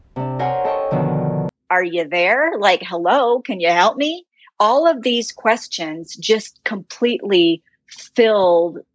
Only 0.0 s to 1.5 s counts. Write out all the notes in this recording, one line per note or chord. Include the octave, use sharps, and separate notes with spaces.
C3 D4
A#4 C5 C#5 F5 F#5 G#5
A4 D#5 G5 C#6
B2 D3 D#3 F3